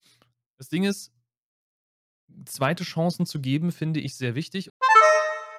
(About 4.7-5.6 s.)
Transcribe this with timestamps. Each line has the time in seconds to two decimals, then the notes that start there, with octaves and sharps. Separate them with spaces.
4.83 C5
4.89 A5
4.95 A4
5.01 D#5